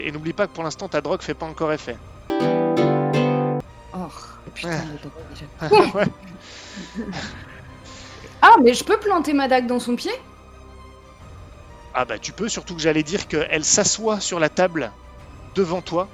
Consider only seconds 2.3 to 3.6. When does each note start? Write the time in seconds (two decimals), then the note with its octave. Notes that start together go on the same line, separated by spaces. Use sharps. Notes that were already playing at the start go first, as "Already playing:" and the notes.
Already playing: D4 E4 G4
2.40 E3 G3 B3
2.77 D3 G3 B3 F4 A4
3.13 D3 G3 B3 A4 C5